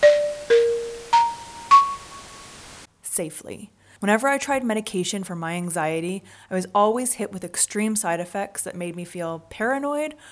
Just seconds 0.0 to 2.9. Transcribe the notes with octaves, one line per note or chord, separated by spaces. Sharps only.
D5
A#4
A#5
C#6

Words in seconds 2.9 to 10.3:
safely. Whenever I tried medication for my anxiety, I was always hit with extreme side effects that made me feel paranoid